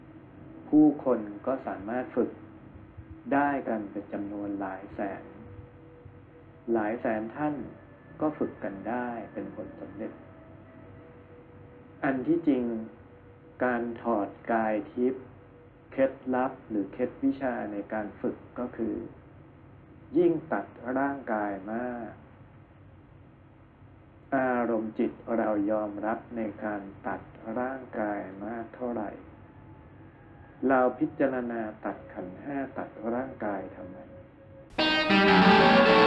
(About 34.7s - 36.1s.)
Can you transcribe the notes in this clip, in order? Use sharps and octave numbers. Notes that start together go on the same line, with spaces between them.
D#4
G3
F#2
A3 G4
B3 C#5
D#4 A4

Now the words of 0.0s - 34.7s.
ผู้คนก็สามารถฝึกได้กันเป็นจำนวนหลายแสนหลายแสนท่านก็ฝึกกันได้เป็นผลสำเร็จอันที่จริงการถอดกายทิพย์เคล็ดลับหรือเคล็ดวิชาในการฝึกก็คือยิ่งตัดร่างกายมากอารมณ์จิตเรายอมรับในการตัดร่างกายมากเท่าไหร่เราพิจารณาตัดขันห้าตัดร่างกายทำไม